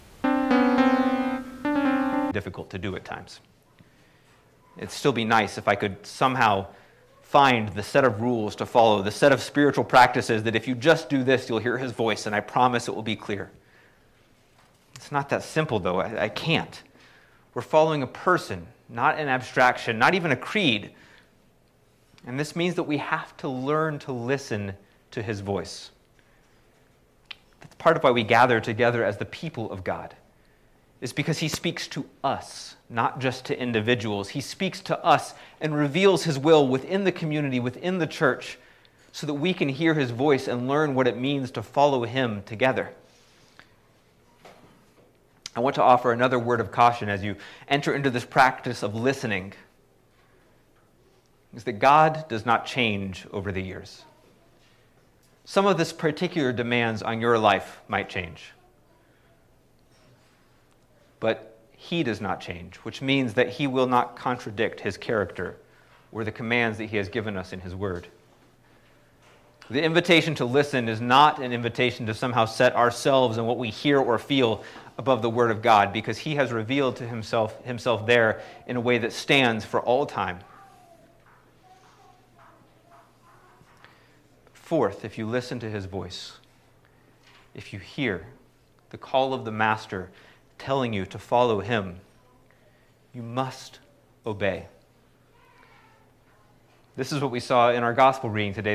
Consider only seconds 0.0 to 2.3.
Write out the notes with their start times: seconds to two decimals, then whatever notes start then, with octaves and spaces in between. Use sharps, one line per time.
0.24 C4 D4
0.51 B3 C#4
0.78 C4
1.65 D4
1.76 C#4
1.85 C4
2.12 C4 D4